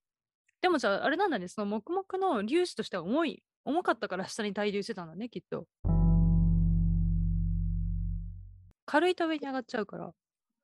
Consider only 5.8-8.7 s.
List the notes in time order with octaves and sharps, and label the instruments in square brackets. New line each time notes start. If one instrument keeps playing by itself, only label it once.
[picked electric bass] F#1 E3